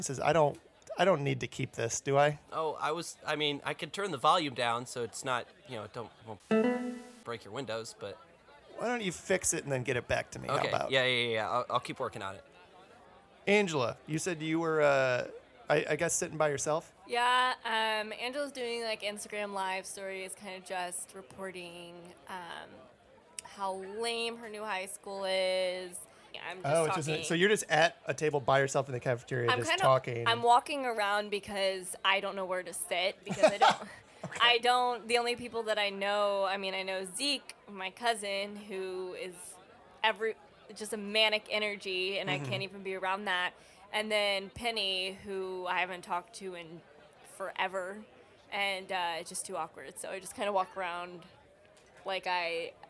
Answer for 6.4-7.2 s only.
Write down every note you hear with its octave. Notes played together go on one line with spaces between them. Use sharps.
A3
B3